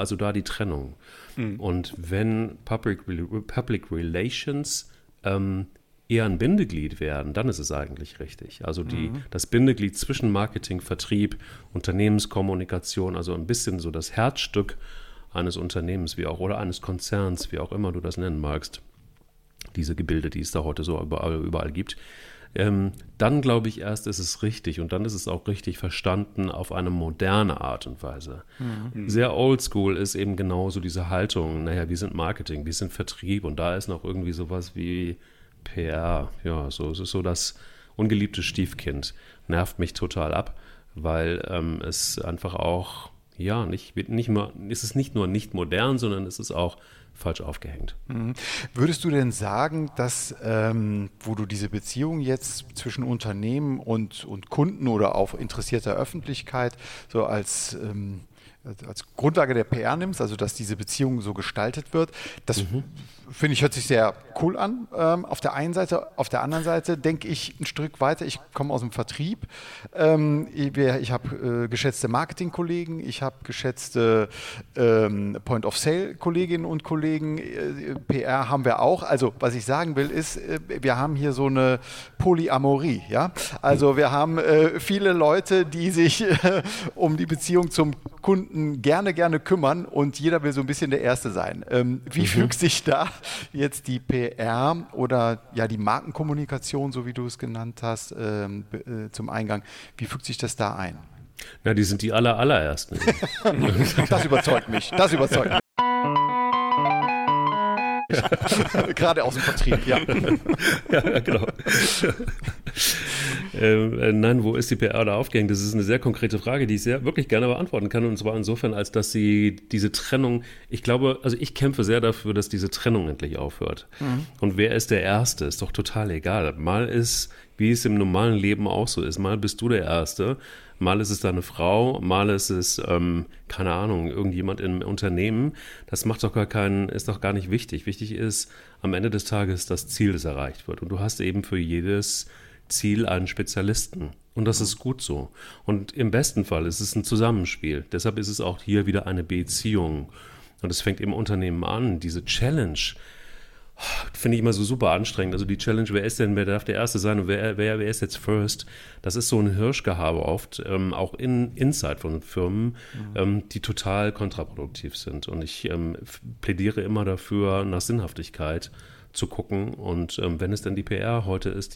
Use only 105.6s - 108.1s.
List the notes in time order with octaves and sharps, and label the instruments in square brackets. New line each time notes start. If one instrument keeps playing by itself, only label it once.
[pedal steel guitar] B3 B5
D3
B5
B3
B3 C6
B5
D3
F5
G5
B3 B5
G#5
D3 B5
C6
G#3 B5
B3 G#5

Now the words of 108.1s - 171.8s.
mich. Gerade aus dem Vertrieb, ja. ja, genau. Ähm, äh, nein, wo ist die PR da aufgehängt? Das ist eine sehr konkrete Frage, die ich sehr wirklich gerne beantworten kann. Und zwar insofern, als dass sie diese Trennung, ich glaube, also ich kämpfe sehr dafür, dass diese Trennung endlich aufhört. Mhm. Und wer ist der Erste? Ist doch total egal. Mal ist, wie es im normalen Leben auch so ist, mal bist du der Erste, mal ist es deine Frau, mal ist es, ähm, keine Ahnung, irgendjemand im Unternehmen. Das macht doch gar keinen, ist doch gar nicht wichtig. Wichtig ist am Ende des Tages das Ziel, das erreicht wird. Und du hast eben für jedes Ziel einen Spezialisten. Und das ist gut so. Und im besten Fall ist es ein Zusammenspiel. Deshalb ist es auch hier wieder eine Beziehung. Und es fängt im Unternehmen an, diese Challenge. Finde ich immer so super anstrengend. Also die Challenge, wer ist denn, wer darf der Erste sein und wer, wer, wer ist jetzt First? Das ist so ein Hirschgehabe oft, ähm, auch in Inside von Firmen, mhm. ähm, die total kontraproduktiv sind. Und ich ähm, plädiere immer dafür, nach Sinnhaftigkeit zu gucken. Und ähm, wenn es denn die PR heute ist,